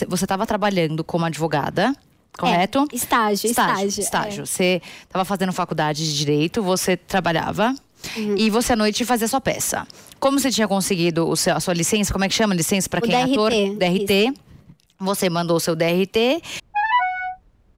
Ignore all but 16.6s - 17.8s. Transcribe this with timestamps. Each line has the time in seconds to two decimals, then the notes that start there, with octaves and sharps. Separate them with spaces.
16.75 G#5
16.83 A5
16.92 B5
17.00 F#5